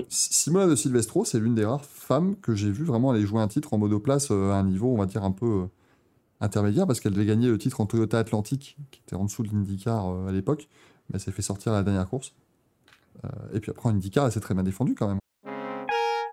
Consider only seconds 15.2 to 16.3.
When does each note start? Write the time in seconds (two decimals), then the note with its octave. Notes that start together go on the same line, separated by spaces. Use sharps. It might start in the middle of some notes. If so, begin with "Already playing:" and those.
15.44 C#3 G#3 C4
15.89 A#4 G#5